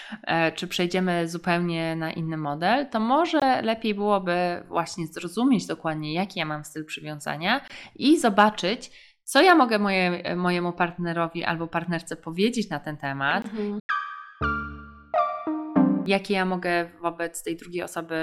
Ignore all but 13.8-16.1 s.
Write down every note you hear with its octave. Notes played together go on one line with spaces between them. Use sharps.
D6 D#6 G6 G#6
D2 D6 F6
D#5 F5 D6
D#4
F3 G3 C4 D4